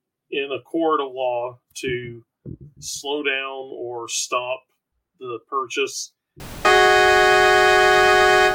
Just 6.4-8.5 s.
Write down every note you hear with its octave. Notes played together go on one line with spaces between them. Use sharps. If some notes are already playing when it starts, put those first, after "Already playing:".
F#4 G#4 D#5